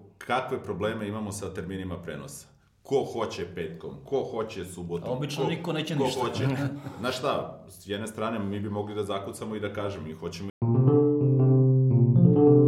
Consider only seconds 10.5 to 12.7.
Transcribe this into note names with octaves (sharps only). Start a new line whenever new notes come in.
A#2
C3
D3
C3
C3
A#2
F3
D3
D3
C3